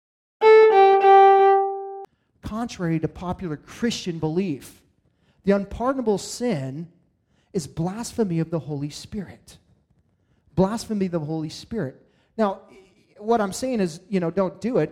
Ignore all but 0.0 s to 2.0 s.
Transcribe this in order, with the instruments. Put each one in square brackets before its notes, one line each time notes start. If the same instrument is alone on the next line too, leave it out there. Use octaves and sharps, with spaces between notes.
[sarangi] A4
G4
G4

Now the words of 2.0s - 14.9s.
Contrary to popular Christian belief, the unpardonable sin is blasphemy of the Holy Spirit. Blasphemy of the Holy Spirit. Now, what I'm saying is, you know, don't do it.